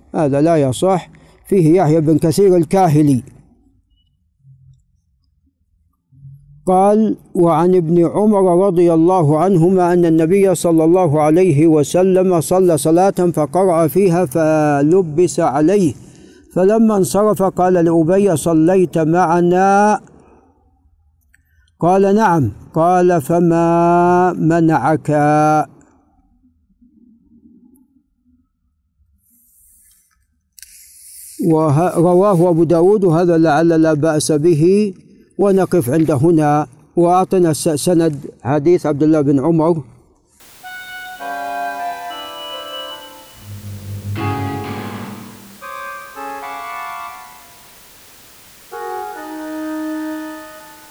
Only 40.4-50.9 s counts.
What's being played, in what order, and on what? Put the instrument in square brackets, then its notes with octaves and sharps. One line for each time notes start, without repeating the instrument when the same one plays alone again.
[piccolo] F#5
[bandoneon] G3 C#4 [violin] B4 B5 [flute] F5 [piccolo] G6
[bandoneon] G5 A5
[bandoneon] D4 E4 E6 [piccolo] F#7
[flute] C5
[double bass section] G1 G#2
[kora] A2 F#4 G#4 [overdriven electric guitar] C#3
[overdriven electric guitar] G2 A#2
[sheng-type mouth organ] C5 C#5 D6 D#6
C#4 G#4 A4 E6
F5 F#5 A5 B5 C#6 D6
[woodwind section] F#4 A#4 [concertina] G#4 F#5
[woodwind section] D#4 [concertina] D#5 A5 F#6